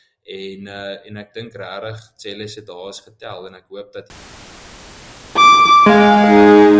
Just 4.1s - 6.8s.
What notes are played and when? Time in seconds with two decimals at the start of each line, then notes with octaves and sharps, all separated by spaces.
5.37 D6
5.86 G#3 F5
6.27 D#4 G#4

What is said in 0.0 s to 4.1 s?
En uh en ek dink regtig Celles het daar is getel en ek hoop dat